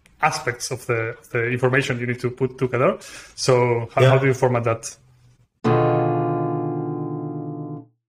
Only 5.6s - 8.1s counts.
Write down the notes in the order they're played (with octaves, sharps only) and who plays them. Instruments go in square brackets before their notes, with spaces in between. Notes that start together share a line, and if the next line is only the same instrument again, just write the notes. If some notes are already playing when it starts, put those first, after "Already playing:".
[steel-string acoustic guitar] B2 D3 D#3 F4 G#4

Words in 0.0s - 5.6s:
aspects of the, of the information you need to put together. So how, Yeah. how do you format that?